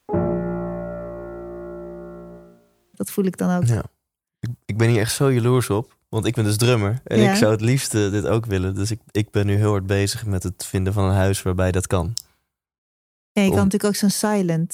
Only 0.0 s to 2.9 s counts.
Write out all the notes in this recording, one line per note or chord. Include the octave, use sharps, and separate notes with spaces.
A#1 G#4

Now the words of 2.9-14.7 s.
Dat voel ik dan ook. ja. Ik, ik ben hier echt zo jaloers op. Want ik ben dus drummer. En Ja. ik zou het liefst eh, dit ook willen. Dus ik, ik ben nu heel hard bezig met het vinden van een huis waarbij dat kan. Ja, je kan Om- natuurlijk ook zo'n silent.